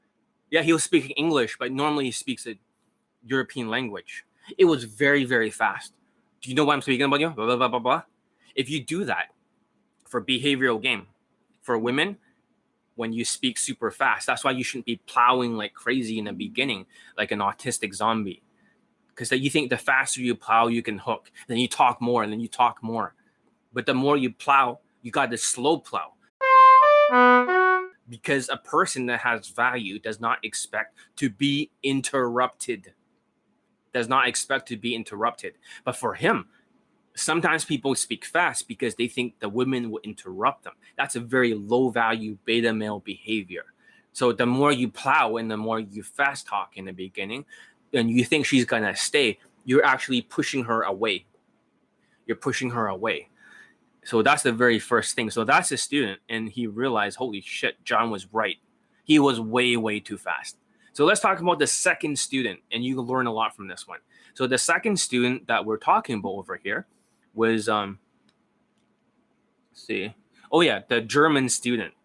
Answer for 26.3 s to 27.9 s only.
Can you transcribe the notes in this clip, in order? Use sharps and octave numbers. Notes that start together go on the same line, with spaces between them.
C5
D5
B3
F#4